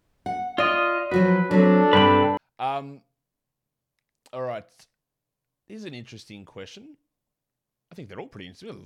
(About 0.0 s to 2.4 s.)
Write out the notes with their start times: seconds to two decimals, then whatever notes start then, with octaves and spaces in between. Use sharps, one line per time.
0.26 F#5
0.58 F4 D5 D#5
1.11 F3 F#3 F#4 B4
1.51 F#3 C4 D4 A4
1.93 G2 C3 B4 G5 B5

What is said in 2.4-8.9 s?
Um, all right. Here's an interesting question. I think they're all pretty interesting.